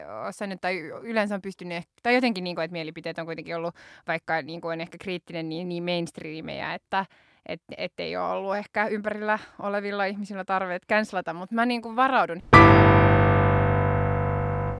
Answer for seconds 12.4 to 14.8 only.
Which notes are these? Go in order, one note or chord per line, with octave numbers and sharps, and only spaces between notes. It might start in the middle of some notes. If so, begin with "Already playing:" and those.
G1 A2 D6 B6